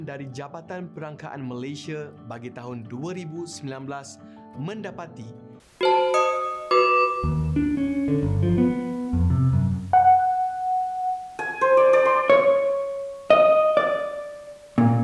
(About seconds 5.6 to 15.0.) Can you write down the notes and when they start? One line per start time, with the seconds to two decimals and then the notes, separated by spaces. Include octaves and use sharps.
5.81 F#4 C5 A5
6.14 D#5 D#6 C#7
6.71 F#4 B4 D6
7.24 D#2
7.56 D4
7.77 C#4
8.08 D3
8.23 G1
8.43 F3
8.58 B3
9.13 F2
9.30 C3
9.53 F#2
9.93 F#5
11.39 G#5
11.61 C5
11.77 D5
11.93 D5
12.05 C6
12.30 C#5
13.30 D#5
13.77 D5
14.78 A#2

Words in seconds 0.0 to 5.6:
dari Jabatan Perangkaan Malaysia bagi tahun 2019 mendapati